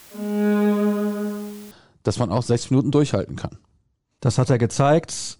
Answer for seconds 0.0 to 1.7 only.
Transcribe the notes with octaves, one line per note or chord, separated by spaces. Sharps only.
G#3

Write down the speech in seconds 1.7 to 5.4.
dass man auch 60 Minuten durchhalten kann. Das hat er gezeigt.